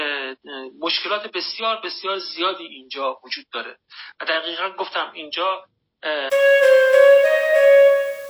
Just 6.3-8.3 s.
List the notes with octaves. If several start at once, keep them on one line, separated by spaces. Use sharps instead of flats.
C#5
C5
C#5
D#5
C#5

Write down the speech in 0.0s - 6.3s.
مشکلات بسیار بسیار زیادی اینجا وجود داره. و دقیقا گفتم اینجا